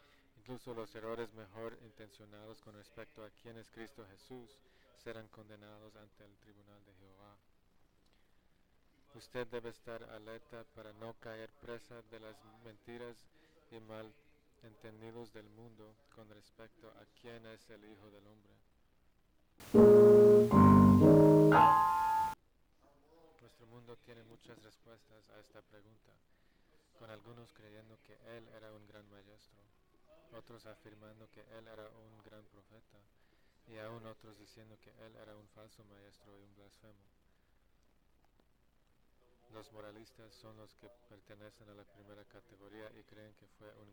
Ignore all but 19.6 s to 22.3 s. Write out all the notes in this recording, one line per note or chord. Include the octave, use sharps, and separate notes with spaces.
A#2 G#3
G1 C2 C6
D#3 G#3 D#4 C#5 D5
G#5 A5 C6 D#6 F6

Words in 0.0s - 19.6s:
Incluso los errores mejor intencionados con respecto a quién es Cristo Jesús serán condenados ante el tribunal de Jehová. Usted debe estar alerta para no caer presa de las mentiras y malentendidos del mundo con respecto a quién es el Hijo del Hombre.